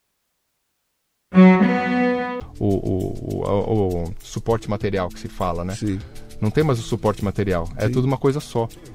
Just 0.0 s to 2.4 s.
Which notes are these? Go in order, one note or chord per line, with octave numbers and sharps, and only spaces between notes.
F#3
B3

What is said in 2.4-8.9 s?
o, o, o- o suporte material que se fala, né? sim. Não tem mais o suporte material, é Sim. tudo uma coisa só.